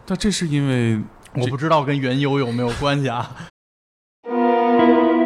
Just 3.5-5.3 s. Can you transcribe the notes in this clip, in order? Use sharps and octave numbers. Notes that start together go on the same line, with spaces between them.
B3 F4 A#4
E4